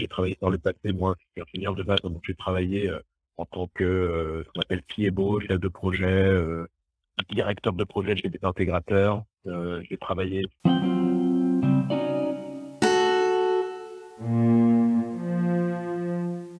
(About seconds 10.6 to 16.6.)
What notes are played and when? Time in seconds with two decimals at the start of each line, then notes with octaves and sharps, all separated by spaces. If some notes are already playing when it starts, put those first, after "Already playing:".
10.65 F3 C4 F#5 G5
10.82 F#3 C4 F4
11.63 C#3 G3 C4
11.90 C#4 D#4 F#4 D5
12.82 F#4 A4
14.21 A#2
15.13 F3